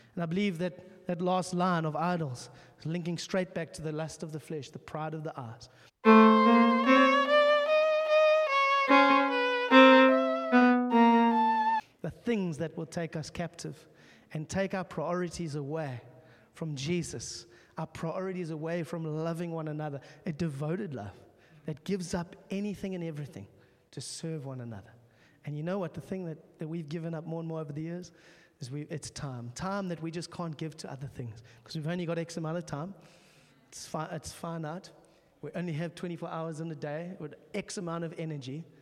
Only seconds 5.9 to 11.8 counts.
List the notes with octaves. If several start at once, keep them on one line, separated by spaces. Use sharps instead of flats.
A3 C5
A#3
C4 C#5
D5
D#5
D#5
C#5
C#4 C5
B4
C4 A#4
E5
B3
A#3 A#5
A5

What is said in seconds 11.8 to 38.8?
the things that will take us captive and take our priorities away from Jesus, our priorities away from loving one another, a devoted love that gives up anything and everything to serve one another. And you know what? The thing that, that we've given up more and more over the years is we, it's time. Time that we just can't give to other things because we've only got X amount of time. It's, fi- it's finite. We only have 24 hours in a day with X amount of energy.